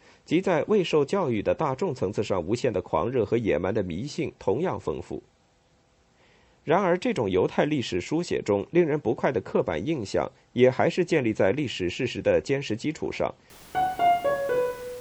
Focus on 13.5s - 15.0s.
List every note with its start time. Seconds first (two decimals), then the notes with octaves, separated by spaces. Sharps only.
13.75 F#5
13.99 F5
14.24 C#5
14.49 B4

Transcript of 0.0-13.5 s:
及在未受教育的大众层次上无限的狂热和野蛮的迷信同样丰富。然而，这种犹太历史书写中令人不快的刻板印象，也还是建立在历史事实的坚实基础上。